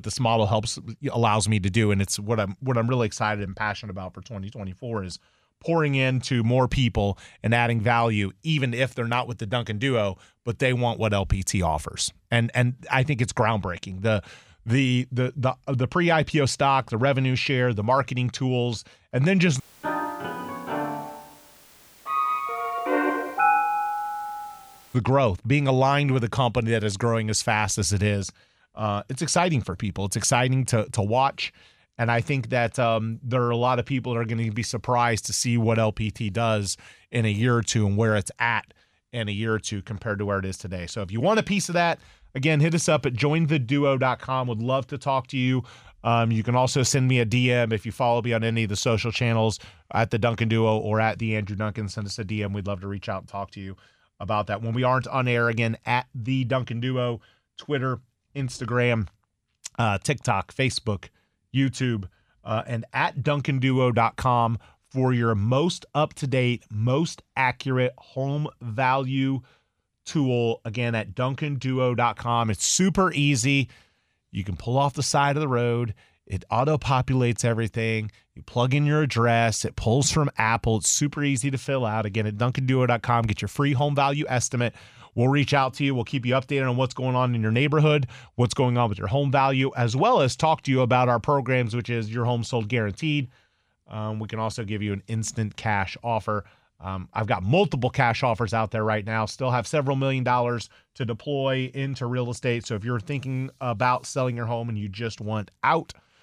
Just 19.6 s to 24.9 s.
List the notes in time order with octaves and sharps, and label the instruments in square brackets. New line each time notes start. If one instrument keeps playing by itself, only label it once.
[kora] D4 D#4 F4 G4
C#3 B3
C#5
D3 A3 A#3 C4
[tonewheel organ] B5 [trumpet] C#6 [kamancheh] D#6
[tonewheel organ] A#4 [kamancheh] F5
[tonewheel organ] D4 F#4 A#4 [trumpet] C5
[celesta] G5 G#5 E6 F#6 D#7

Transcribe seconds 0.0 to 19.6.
this model helps allows me to do and it's what i'm what i'm really excited and passionate about for 2024 is pouring into more people and adding value even if they're not with the duncan duo but they want what lpt offers. And and i think it's groundbreaking. The the the the the pre-IPO stock, the revenue share, the marketing tools, and then just